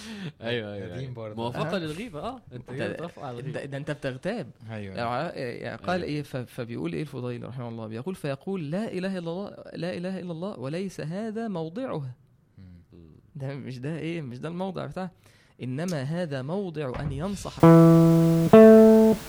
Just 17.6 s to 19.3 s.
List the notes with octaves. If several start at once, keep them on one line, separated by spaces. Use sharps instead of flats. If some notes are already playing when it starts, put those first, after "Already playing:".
E3
A3